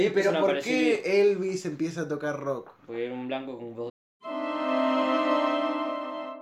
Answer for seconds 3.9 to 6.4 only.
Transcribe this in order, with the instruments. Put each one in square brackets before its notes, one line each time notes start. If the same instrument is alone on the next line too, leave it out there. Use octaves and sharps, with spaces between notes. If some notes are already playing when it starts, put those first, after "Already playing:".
[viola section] C4 D4 D#4 E5 C6